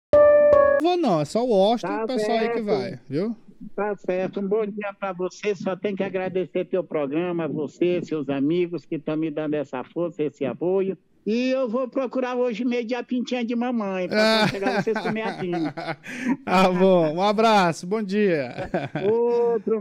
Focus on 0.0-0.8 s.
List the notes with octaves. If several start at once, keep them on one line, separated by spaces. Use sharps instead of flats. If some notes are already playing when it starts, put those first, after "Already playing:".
D4 D5
B3
C#5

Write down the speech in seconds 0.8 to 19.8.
vou, não. É só o Austin e Tá o pessoal aí que certo. vai, viu? Tá certo. Um bom dia para você. Só tem que agradecer teu programa, você, seus amigos que estão me dando essa força, esse apoio. E eu vou procurar hoje meio dia a pintinha de mamãe, para quando chegar vocês comer a pinta. ah, bom. Um abraço, bom dia. Outro,